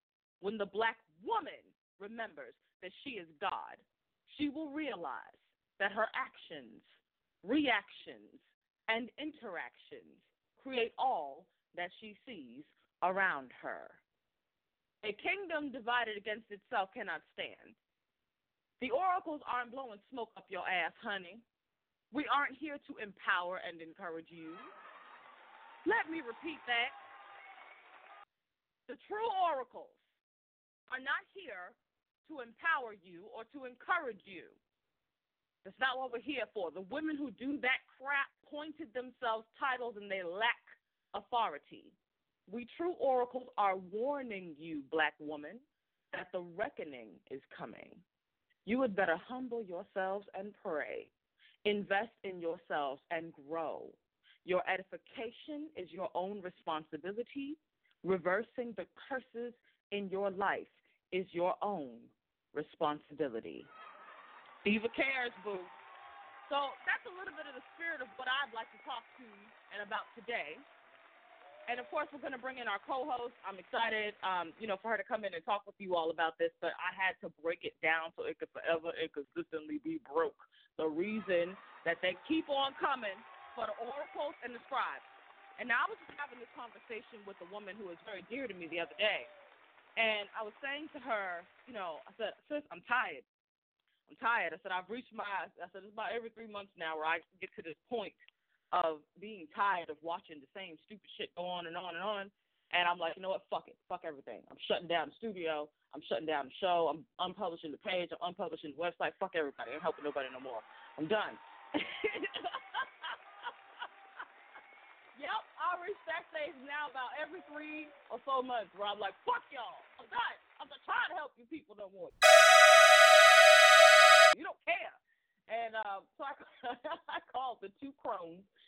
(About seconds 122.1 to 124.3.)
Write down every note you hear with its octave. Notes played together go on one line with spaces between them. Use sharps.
D#5 E5 F#5 D#6 G#6 B6